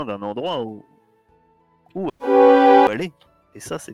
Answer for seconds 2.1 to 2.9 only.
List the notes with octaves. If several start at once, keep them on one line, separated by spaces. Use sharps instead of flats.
C#4 G4 B4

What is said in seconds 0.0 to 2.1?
d'un endroit où où